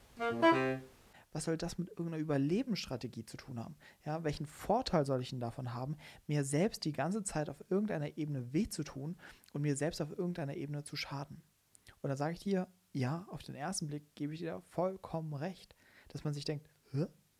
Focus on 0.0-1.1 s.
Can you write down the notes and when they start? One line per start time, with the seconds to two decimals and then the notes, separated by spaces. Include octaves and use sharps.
0.20 A#3
0.31 A#2
0.41 E4
0.52 C3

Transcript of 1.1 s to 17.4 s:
Was soll das mit irgendeiner Überlebensstrategie zu tun haben? Ja, welchen Vorteil soll ich denn davon haben, mir selbst die ganze Zeit auf irgendeiner Ebene weh zu tun und mir selbst auf irgendeiner Ebene zu schaden? Und da sage ich dir, ja, auf den ersten Blick gebe ich dir vollkommen recht, dass man sich denkt, Hä?